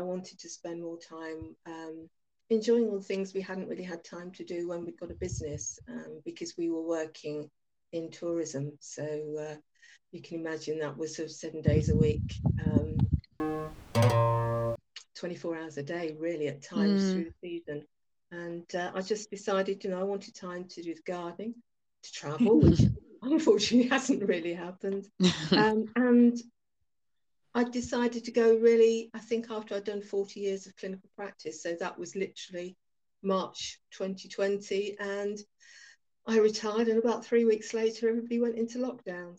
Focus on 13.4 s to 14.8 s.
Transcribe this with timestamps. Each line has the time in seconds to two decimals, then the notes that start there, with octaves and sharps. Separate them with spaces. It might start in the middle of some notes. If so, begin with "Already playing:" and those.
Already playing: D#3
13.95 A#2
14.02 B2
14.10 A#2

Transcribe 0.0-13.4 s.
I wanted to spend more time um, enjoying all the things we hadn't really had time to do when we got a business, um, because we were working in tourism. So uh, you can imagine that was sort of seven days a week, um,